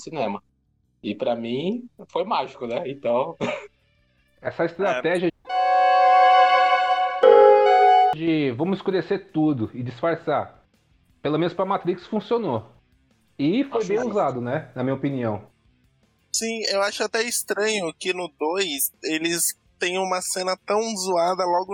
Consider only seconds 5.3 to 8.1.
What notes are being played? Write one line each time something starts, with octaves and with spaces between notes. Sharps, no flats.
C5 C#5 F#5
G#4 A#4 C5 E6
F#5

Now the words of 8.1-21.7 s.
de vamos escurecer tudo e disfarçar. Pelo menos pra Matrix funcionou. E foi Acho bem justo. usado, né? Na minha opinião. Sim, eu acho até estranho que no 2 eles têm uma cena tão zoada logo